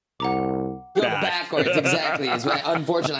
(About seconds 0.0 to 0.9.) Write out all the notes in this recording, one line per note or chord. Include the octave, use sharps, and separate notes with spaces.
C2 F#5 A#5 D6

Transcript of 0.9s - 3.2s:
go back. backwards. Exactly. Is right. Unfortunately,